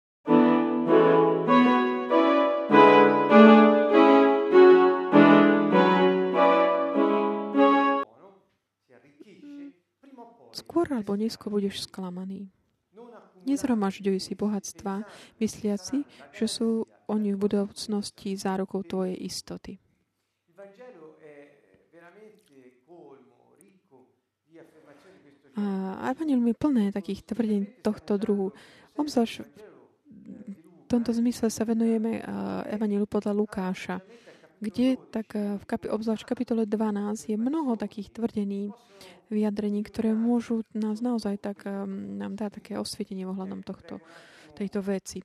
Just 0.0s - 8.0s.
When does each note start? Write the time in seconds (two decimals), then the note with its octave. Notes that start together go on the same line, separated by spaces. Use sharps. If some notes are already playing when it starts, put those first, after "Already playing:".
0.27 E3 B3 D4 A4
0.88 E3 G#3 C#4 F#4 A4
1.49 B3 F#4 C#5
2.09 C#4 E4 B4 D5
2.70 D3 G#3 C#4 E4 B4
3.31 A3 D4 G#4 D5
3.91 C#4 E4 G#4
4.52 F#3 C#4 F#4
5.13 E3 G#3 D4 A4
5.73 F#3 C#4 F#4 B4
6.34 C#4 E4 B4 D5
6.94 G#3 C#4 E4
7.55 C#4 G#4 C#5